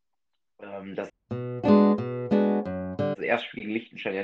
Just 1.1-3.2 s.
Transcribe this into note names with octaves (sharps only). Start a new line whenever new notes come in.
B2
G#3 B3 D4 F#4
B2
G#3 B3 D4 F#4
F#2
D3 G3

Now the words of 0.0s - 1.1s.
ähm, dass